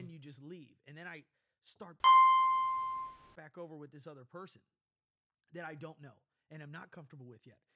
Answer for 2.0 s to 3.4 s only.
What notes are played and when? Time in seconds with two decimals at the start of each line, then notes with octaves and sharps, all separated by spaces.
2.04 C6